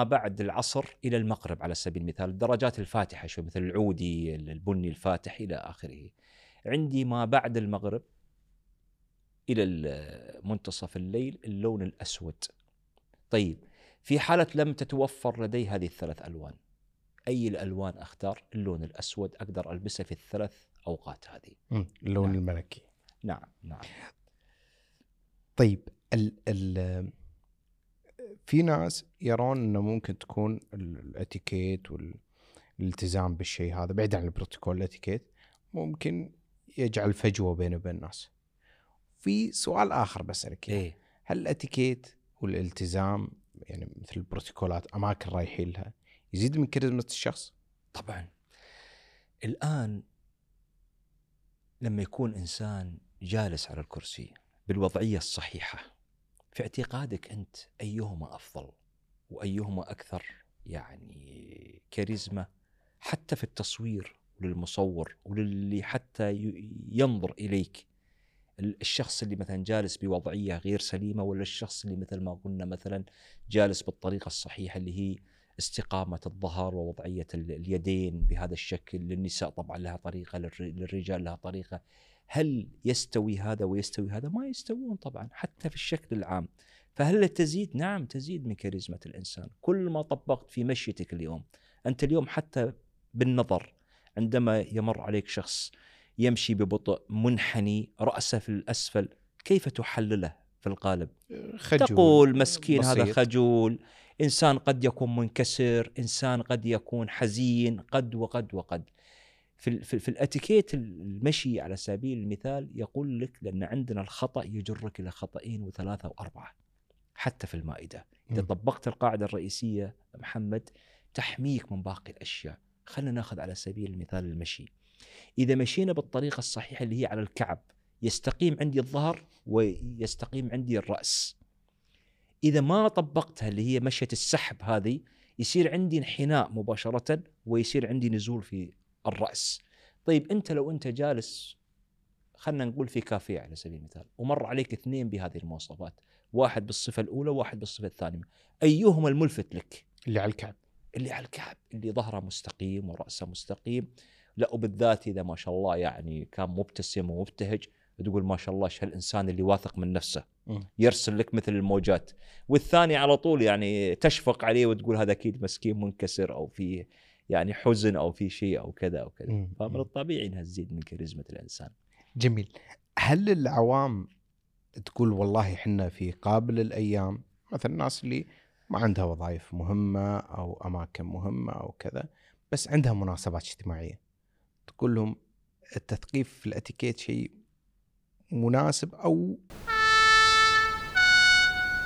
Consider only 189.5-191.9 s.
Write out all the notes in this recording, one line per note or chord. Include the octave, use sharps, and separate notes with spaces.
A4
F#5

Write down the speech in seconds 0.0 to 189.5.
بعد العصر إلى المغرب على سبيل المثال الدرجات الفاتحة شوي مثل العودي البني الفاتح إلى آخره. عندي ما بعد المغرب إلى منتصف الليل اللون الأسود طيب في حالة لم تتوفر لدي هذه الثلاث ألوان أي الألوان أختار اللون الأسود أقدر ألبسه في الثلاث أوقات هذه. اللون نعم. الملكي نعم نعم طيب ال ال في ناس يرون إنه ممكن تكون ال- الاتيكيت والالتزام بالشيء هذا بعيد عن البروتوكول الاتيكيت ممكن يجعل فجوة بينه وبين الناس. في سؤال آخر بسالك. إيه هل الاتيكيت والالتزام يعني مثل البروتوكولات أماكن رايحين لها يزيد من كاريزما الشخص؟ طبعا الآن لما يكون إنسان جالس على الكرسي بالوضعية الصحيحة في اعتقادك أنت أيهما أفضل وأيهما أكثر يعني كاريزما حتى في التصوير للمصور وللي حتى ينظر إليك ال- الشخص اللي مثلا جالس بوضعية غير سليمة ولا الشخص اللي مثل ما قلنا مثلا جالس بالطريقة الصحيحة اللي هي استقامة الظهر ووضعية ال- اليدين بهذا الشكل للنساء طبعا لها طريقة للر- للرجال لها طريقة. هل يستوي هذا ويستوي هذا؟ ما يستوون طبعا حتى في الشكل العام. فهل تزيد؟ نعم تزيد من كاريزما الإنسان. كل ما طبقت في مشيتك اليوم أنت اليوم حتى بالنظر عندما يمر عليك شخص يمشي ببطء منحني رأسه في الأسفل كيف تحلله في القالب؟ خجول. تقول مسكين هذا بسيط. خجول. إنسان قد يكون منكسر إنسان قد يكون حزين قد وقد وقد. في في, في الأتيكيت المشي على سبيل المثال يقول لك لأن عندنا الخطأ يجرك إلى خطأين وثلاثة وأربعة حتى في المائدة. إذا. طبقت القاعدة الرئيسية محمد تحميك من باقي الأشياء. خلينا ناخذ على سبيل المثال المشي. إذا مشينا بالطريقة الصحيحة اللي هي على الكعب يستقيم عندي الظهر ويستقيم عندي الرأس. إذا ما طبقتها اللي هي مشية السحب هذه يصير عندي انحناء مباشرة ويصير عندي نزول في الرأس. طيب أنت لو أنت جالس خلينا نقول في كافيه على سبيل المثال ومر عليك اثنين بهذه المواصفات واحد بالصفة الأولى وواحد بالصفة الثانية أيهما الملفت لك؟ اللي على الكعب. اللي على الكعب اللي ظهره مستقيم ورأسه مستقيم. لا وبالذات إذا ما شاء الله يعني كان مبتسم ومبتهج تقول ما شاء الله إيش هالإنسان اللي واثق من نفسه. يرسل لك مثل الموجات. والثاني على طول يعني تشفق عليه وتقول هذا أكيد مسكين منكسر أو في يعني حزن أو في شيء أو كذا أو كذا. فمن الطبيعي إنها تزيد من كاريزما الإنسان. جميل. هل العوام تقول والله إحنا في قابل الأيام مثلا الناس اللي ما عندها وظائف مهمة أو أماكن مهمة أو كذا بس عندها مناسبات اجتماعية. تقول لهم التثقيف في الاتيكيت شيء مناسب أو